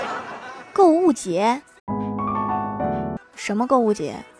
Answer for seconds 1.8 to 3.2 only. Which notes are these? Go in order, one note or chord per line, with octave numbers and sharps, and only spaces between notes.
G#1 G#2 G#3 B3 G#5 B5
C#6
D6
A5 C#6
F#5 A5
E2 D3 F#3 A3 D5 F#5